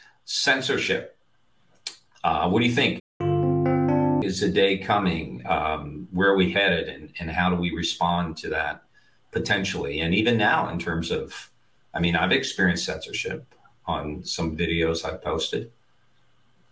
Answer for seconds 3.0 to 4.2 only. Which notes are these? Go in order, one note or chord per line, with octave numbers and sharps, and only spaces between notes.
G2 D3 F4
C4
C4
D4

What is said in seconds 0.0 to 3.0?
censorship, uh, what do you think?